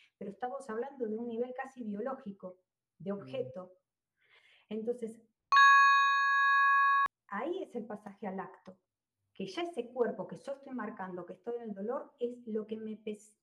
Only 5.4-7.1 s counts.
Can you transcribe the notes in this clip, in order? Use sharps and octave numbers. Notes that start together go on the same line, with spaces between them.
C#6 G#6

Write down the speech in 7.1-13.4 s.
ahí es el pasaje al acto, que ya ese cuerpo que yo estoy marcando, que estoy en el dolor, es lo que me